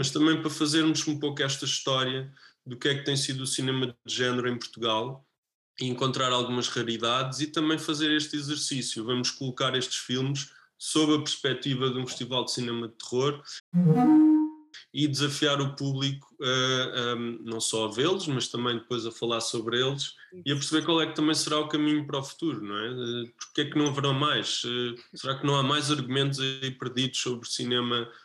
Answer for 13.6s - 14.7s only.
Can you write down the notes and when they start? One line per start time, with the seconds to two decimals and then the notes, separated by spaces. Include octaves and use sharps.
13.73 F3
13.84 D#3
13.94 B3
14.05 D#4